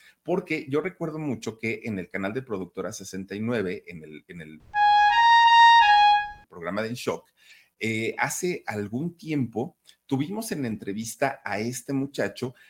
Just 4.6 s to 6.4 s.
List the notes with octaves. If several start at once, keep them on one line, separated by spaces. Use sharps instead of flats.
G#5
A#5
A#5
G#5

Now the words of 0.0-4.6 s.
Porque yo recuerdo mucho que en el canal de Productora 69, en el, en el